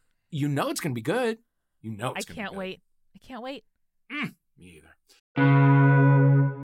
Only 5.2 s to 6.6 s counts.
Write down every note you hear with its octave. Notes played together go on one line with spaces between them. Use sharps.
C#3 B4